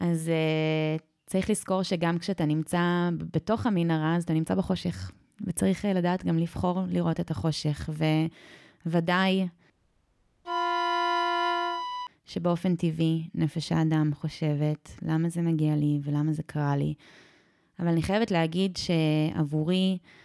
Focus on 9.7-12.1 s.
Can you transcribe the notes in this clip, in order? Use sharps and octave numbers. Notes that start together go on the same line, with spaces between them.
F4 B5